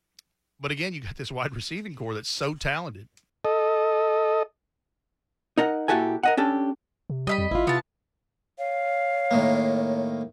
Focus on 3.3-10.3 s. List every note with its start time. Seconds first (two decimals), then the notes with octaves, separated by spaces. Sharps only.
3.45 A4 D#5
5.57 D#4 A#4 D#5 F#5
5.88 A#2 E4 F#4 G4 A4 G#5
6.23 A#4 D#5 F#5
6.37 C#4 D4 G4 A4
7.10 C3
7.27 G3 D#5 E5 B5
7.38 F2
7.51 G#1 E4 F4
7.67 C3 B3 A5
8.58 C#5 F5
9.31 A2 D#3 A#3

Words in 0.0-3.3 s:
but again, you got this wide receiving core that's so talented.